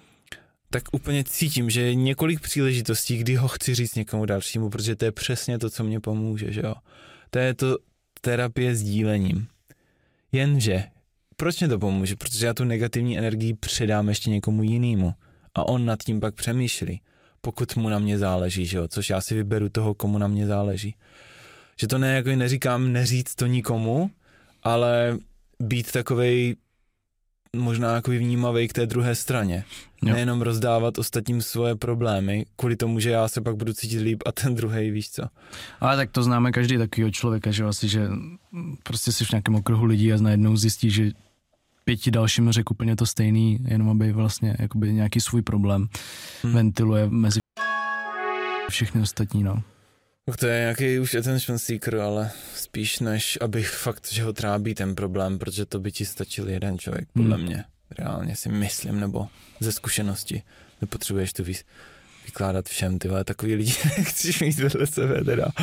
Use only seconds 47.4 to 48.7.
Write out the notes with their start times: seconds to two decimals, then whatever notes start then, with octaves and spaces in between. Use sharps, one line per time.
47.57 A3 C#5 G#5
48.02 F#4 G#4